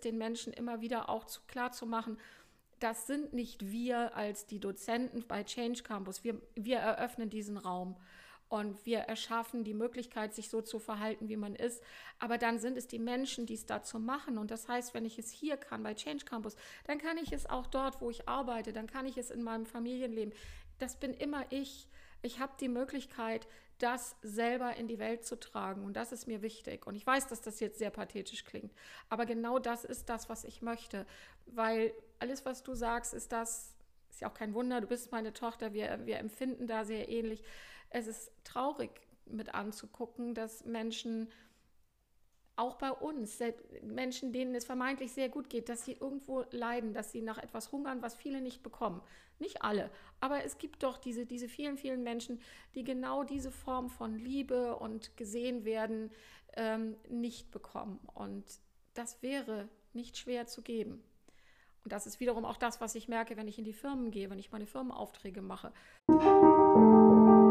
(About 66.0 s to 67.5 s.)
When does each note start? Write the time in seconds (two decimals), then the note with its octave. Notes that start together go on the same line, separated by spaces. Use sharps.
66.09 D#4
66.25 G4
66.43 D#4
66.59 G4
66.75 A3
66.92 G4
67.10 A3
67.27 G4